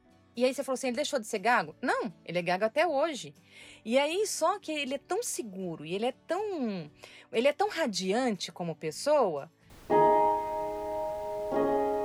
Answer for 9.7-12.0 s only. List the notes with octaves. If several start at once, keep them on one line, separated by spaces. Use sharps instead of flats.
D#4 G#4 D#5
C#4 G#4 D#5